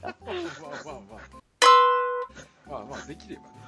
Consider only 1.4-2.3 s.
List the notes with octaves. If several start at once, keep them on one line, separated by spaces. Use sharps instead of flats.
B4 C6 E6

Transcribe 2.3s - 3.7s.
まあまあ、できればね、